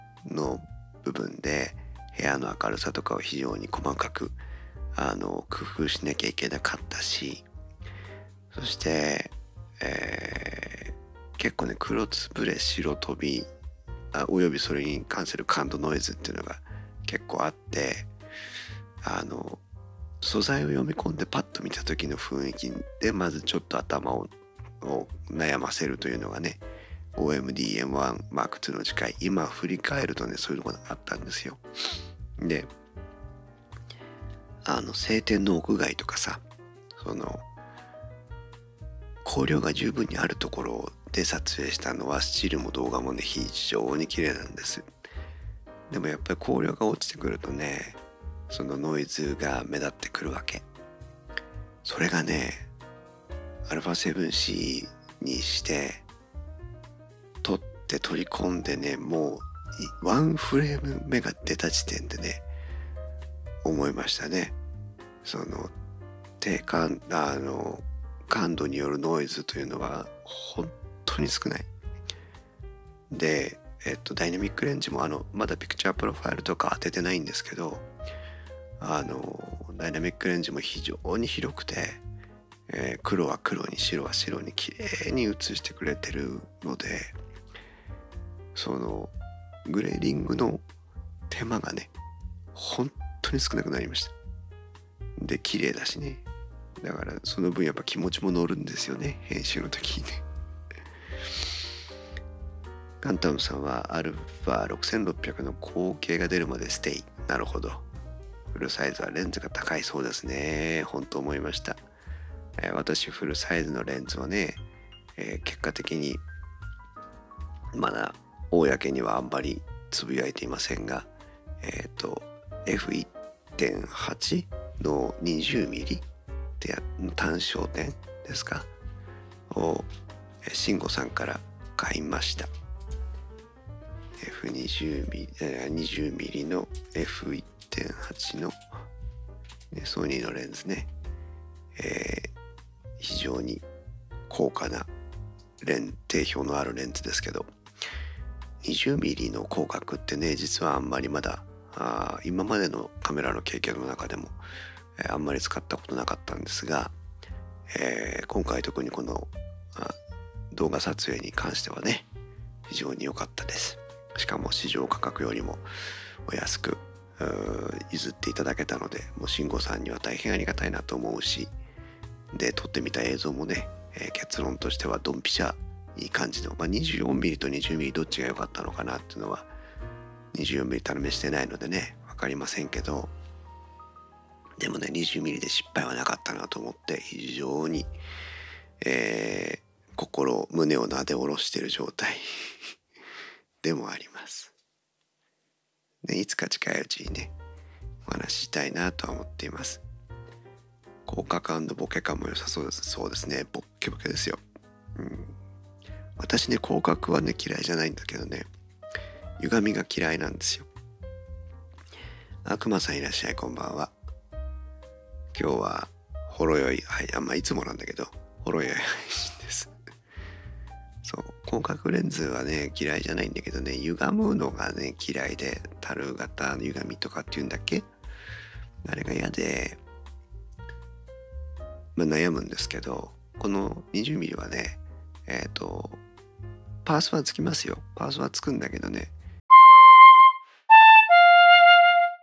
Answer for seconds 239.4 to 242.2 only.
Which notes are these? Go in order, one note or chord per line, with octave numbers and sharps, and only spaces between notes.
C6
A5
F5